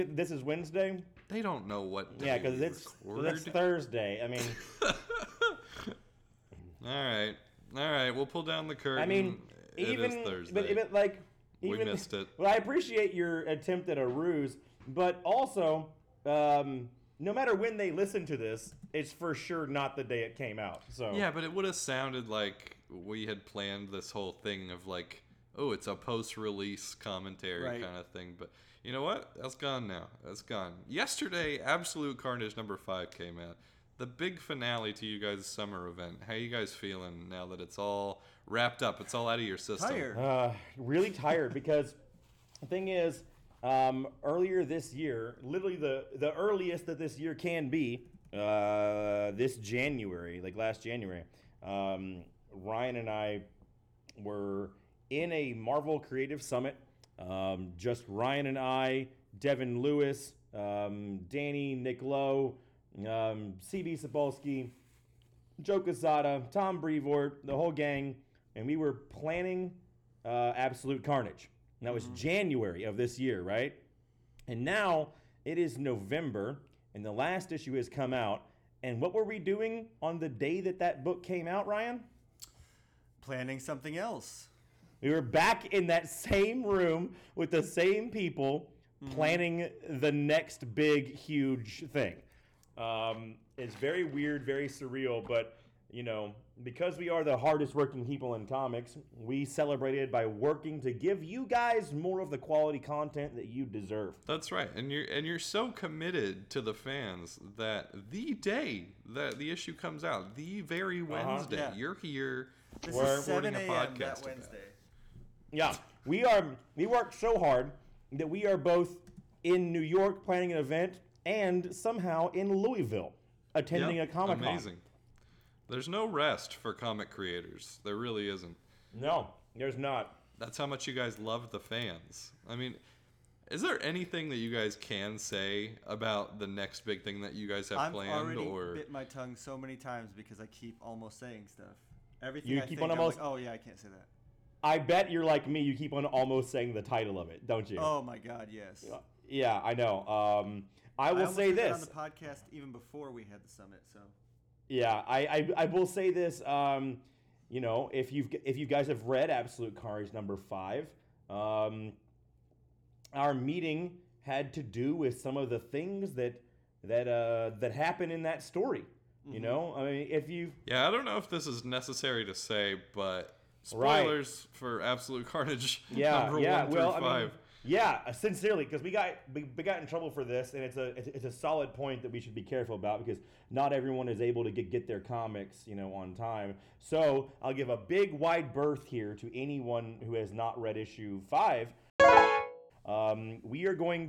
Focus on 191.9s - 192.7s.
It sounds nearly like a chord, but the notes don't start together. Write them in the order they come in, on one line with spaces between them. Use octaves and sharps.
C#5 F5 B4 A4 G#5